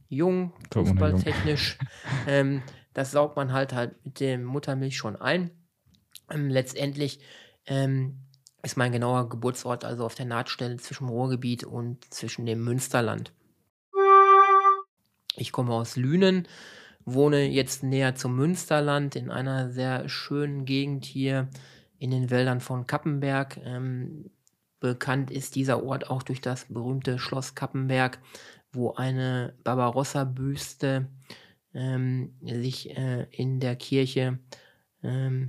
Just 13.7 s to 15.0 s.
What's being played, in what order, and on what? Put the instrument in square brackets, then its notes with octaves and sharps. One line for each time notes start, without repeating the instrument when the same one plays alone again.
[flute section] G4 D6